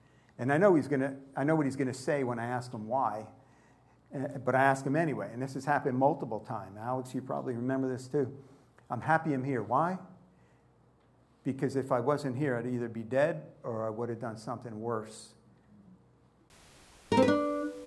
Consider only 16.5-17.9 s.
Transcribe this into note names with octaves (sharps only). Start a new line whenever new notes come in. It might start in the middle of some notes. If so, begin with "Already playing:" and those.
A#4
C4
B4
D4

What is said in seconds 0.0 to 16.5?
And I know, he's gonna, I know what he's going to say when I ask him why, uh, but I ask him anyway. And this has happened multiple times. Alex, you probably remember this too. I'm happy I'm here. Why? Because if I wasn't here, I'd either be dead or I would have done something worse.